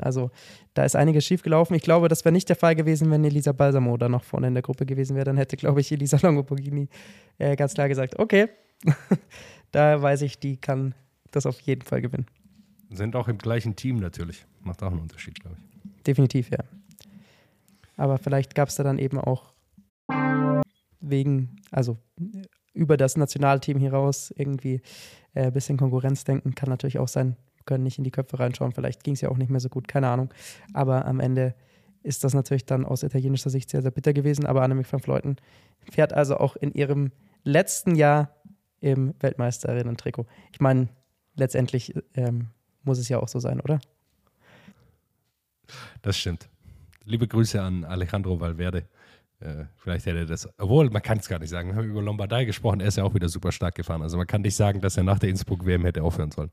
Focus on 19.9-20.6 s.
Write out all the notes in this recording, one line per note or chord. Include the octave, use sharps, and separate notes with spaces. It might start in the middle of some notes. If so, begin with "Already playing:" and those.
D3 C4